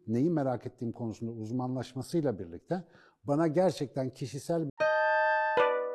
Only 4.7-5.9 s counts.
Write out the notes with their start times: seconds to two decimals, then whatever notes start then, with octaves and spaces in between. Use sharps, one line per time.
4.80 D#5 A5 G6
5.57 B4 D5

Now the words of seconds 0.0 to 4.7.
neyi merak ettiğim konusunda uzmanlaşmasıyla birlikte bana gerçekten kişisel